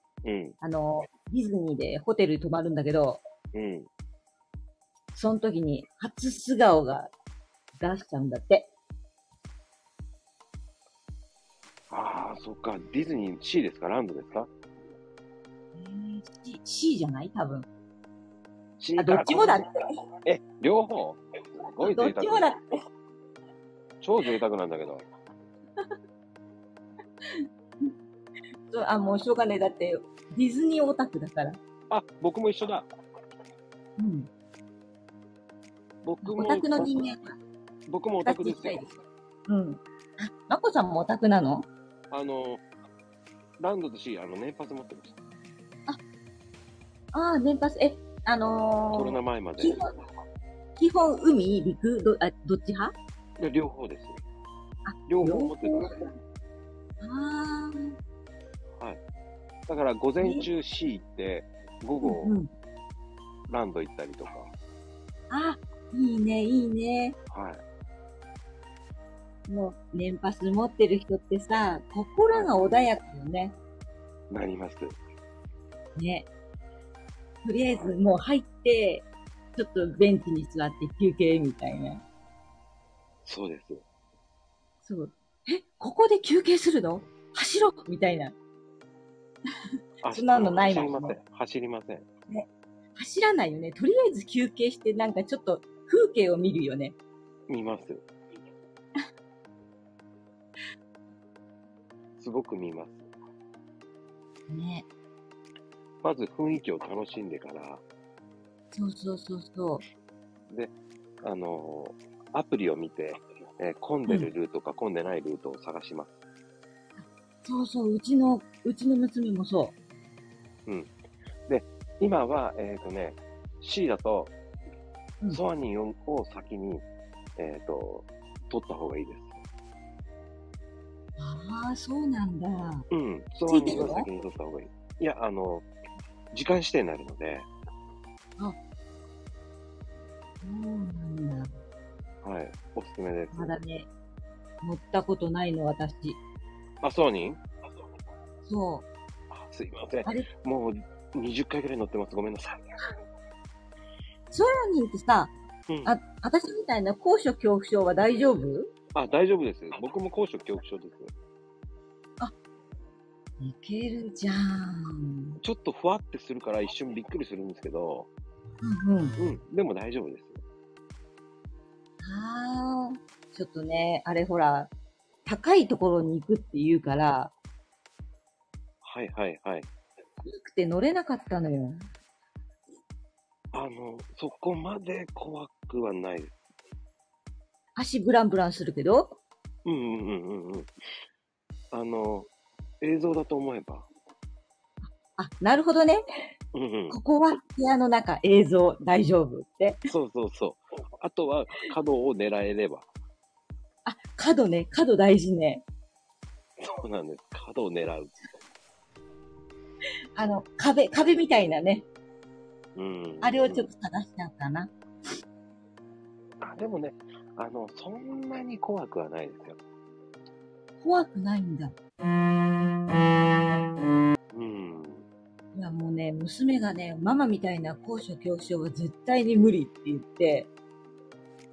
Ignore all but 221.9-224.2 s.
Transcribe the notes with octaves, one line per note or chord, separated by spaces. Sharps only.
F3
E3
D3